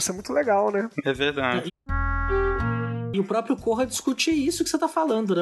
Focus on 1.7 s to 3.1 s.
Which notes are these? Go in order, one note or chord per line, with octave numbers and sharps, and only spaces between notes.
E1 C#4
G4
A#2 E3 A#3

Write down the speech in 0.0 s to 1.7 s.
Isso é muito legal, né? É verdade.